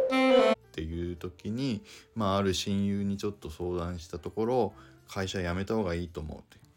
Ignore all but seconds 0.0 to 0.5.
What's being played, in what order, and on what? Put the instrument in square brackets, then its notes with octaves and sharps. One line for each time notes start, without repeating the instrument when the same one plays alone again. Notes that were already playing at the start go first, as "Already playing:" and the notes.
Already playing: [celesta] C5
[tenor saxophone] C4
B3
A3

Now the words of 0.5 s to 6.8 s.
ていう時に、まあ、ある親友にちょっと相談したところ会社辞めた方がいいと思うって